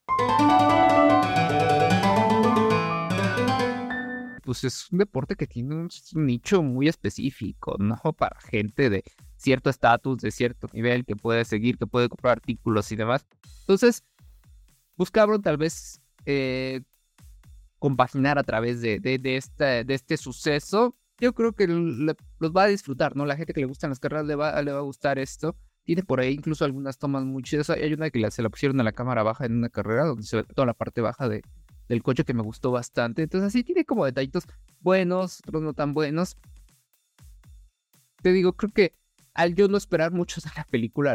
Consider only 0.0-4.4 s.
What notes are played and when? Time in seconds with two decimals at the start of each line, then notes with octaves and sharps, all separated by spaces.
0.09 C6
0.19 B3 B5
0.29 C4 A5
0.39 D4
0.49 E4 F#5
0.59 D4
0.69 E4 E5
0.76 F#5
0.83 E5
0.89 D4
0.96 E5
1.09 C4 F#5
1.23 F#3
1.29 F#5
1.36 E3
1.49 D3 F#5
1.60 E3 F#5
1.69 D3
1.77 E3 F#5
1.90 F#3 G5
2.03 G3 B5
2.10 A5
2.16 A3
2.30 A3 B5
2.43 B3 D6
2.51 C6
2.56 A3
2.70 E3 C6
2.90 D6
3.10 F#3
3.18 G3
3.21 F#3 G6
3.30 F#6
3.37 B3
3.48 C4
3.59 B3
3.90 A6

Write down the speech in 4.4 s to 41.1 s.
pues es un deporte que tiene un nicho muy específico, ¿no? Para gente de cierto estatus, de cierto nivel, que puede seguir, que puede comprar artículos y demás. Entonces, buscaron tal vez eh, compaginar a través de, de, este, este suceso. Yo creo que los va a disfrutar, ¿no? La gente que le gustan las carreras le va, le va a gustar esto. Tiene por ahí incluso algunas tomas muy chidas. Hay una que se la pusieron a la cámara baja en una carrera, donde se ve toda la parte baja de, del coche que me gustó bastante. Entonces así tiene como detallitos buenos, otros no tan buenos. Te digo, creo que al yo no esperar mucho de la película,